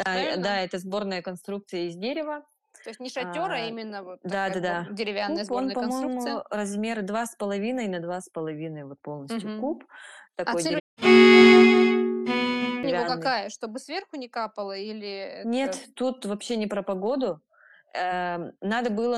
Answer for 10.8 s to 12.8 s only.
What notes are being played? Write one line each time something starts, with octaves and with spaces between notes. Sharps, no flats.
A#3 F#4 G#4
B3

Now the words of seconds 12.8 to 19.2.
него какая? Чтобы сверху не капало или? Нет, это... тут вообще не про погоду. Э, надо было